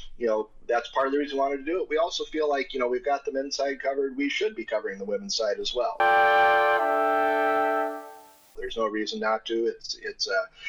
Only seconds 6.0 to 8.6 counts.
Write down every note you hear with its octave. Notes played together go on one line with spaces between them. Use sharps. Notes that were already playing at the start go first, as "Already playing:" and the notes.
Already playing: F4 A4 D5 G5
D4 A4 E5 G5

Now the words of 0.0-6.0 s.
you know, that's part of the reason we wanted to do it. We also feel like, you know, we've got the men's side covered. We should be covering the women's side as well.